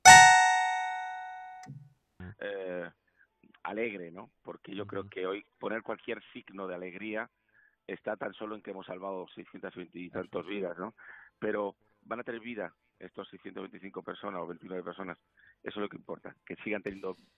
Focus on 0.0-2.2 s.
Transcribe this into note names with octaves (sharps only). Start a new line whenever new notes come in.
F#5 A5 A#5